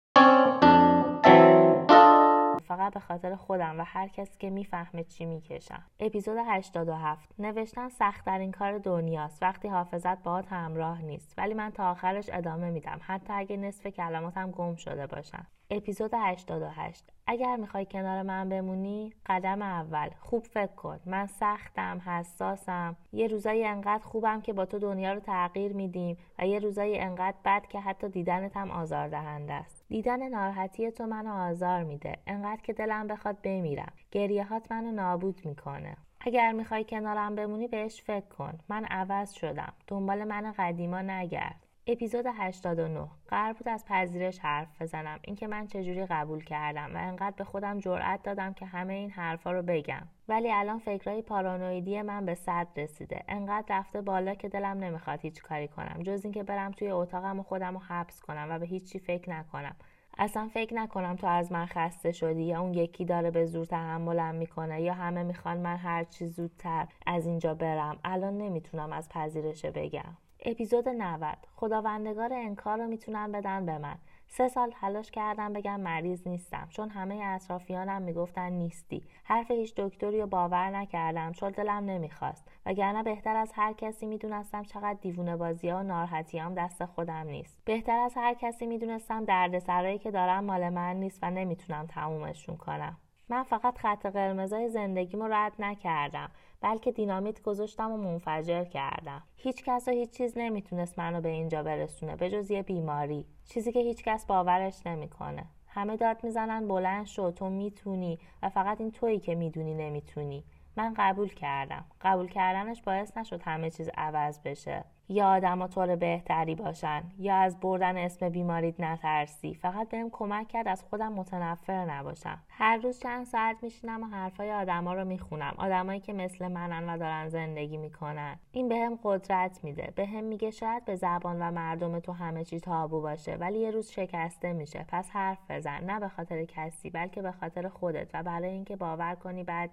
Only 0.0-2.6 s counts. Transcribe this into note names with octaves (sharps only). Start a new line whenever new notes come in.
C4 C#4 C#5 D5
F2 D4
E3 F#3 C4 E5 A5
D4 F4 A4 D#5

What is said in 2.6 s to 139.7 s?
فقط به خاطر خودم و هر کسی که می‌فهمه چی می‌کشم. اپیزود 87 نوشتن سختترین کار دنیاست. وقتی حافظت باهات همراه نیست. ولی من تا آخرش ادامه میدم. حتی اگه نصف کلماتم گم شده باشن. اپیزود 88 اگر می‌خوای کنار من بمونی قدم اول. خوب فکر کن. من سختم حساسم. یه روزایی انقدر خوبم که با تو دنیا رو تغییر میدیم و یه روزایی انقدر بد که حتی دیدنت هم آزاردهنده است. دیدن ناراحتی تو منو آزار میده. انقدر که دلم بخواد بمیرم. گریهات منو نابود می‌کنه. اگر می‌خوای کنارم بمونی بهش فکر کن. من عوض شدم. دنبال من قدیما نگرد. اپیزود 89 قرار بود از پذیرش حرف بزنم. اینکه من چجوری قبول کردم و انقدر به خودم جرأت دادم که همه این حرفا رو بگم. ولی الان فکرهای پارانویدی من به صد رسیده. انقدر رفته بالا که دلم نمی‌خواد هیچ کاری کنم. جز اینکه برم توی اتاقم و خودم رو حبس کنم و به هیچی فکر نکنم. اصلا فکر نکنم تو از من خسته شدی یا اون یکی داره به زور تحملم می‌کنه یا همه می‌خوان من هر چی زودتر از اینجا برم. الان نمی‌تونم از پذیرشه بگم. اپیزود 90 خداوندگار انکار رو می‌تونن بدن به من. سه سال تلاش کردم بگم مریض نیستم چون همه اطرافیانم می‌گفتن نیستی. حرف هیچ دکتری رو باور نکردم چون دلم نمی‌خواست. وگرنه بهتر از هر کسی می‌دونستم چقدر دیوونه بازی ها و ناراحتیام دست خودم نیست. بهتر از هر کسی می‌دونستم دردسرایی که دارم مال من نیست و نمی‌تونم تمومشون کنم. من فقط خط قرمزای زندگیمو رد نکردم بلکه دینامیت گذاشتم و منفجر کردم. هیچ کس و هیچ چیز نمی‌تونست منو به اینجا برسونه به جز یه بیماری. چیزی که هیچ کس باورش نمی‌کنه. همه داد می‌زنن بلند شو تو می‌تونی و فقط این تویی که می‌دونی نمی‌تونی. من قبول کردم. قبول کردنش باعث نشد همه چیز عوض بشه. یا آدم طور بهتری باشن. یا از بردن اسم بیماریت نترسی. فقط بهم کمک کرد از خودم متنفر نباشم. هر روز چند ساعت میشینم و حرفای آدما رو می‌خونم. آدمایی که مثل منن و دارن زندگی می‌کنن. این بهم قدرت میده. بهم میگه شاید به زبان و مردم تو همه چی تابو باشه ولی یه روز شکسته میشه. پس حرف بزن. نه به خاطر کسی بلکه به خاطر خودت و برای اینکه باور کنی بد